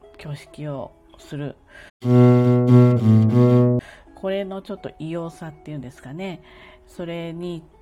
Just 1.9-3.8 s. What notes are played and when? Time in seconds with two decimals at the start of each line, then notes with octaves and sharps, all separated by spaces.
2.05 B2
2.69 B2
3.00 A2
3.33 B2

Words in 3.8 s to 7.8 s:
これのちょっと異様さっていうんですかね。それに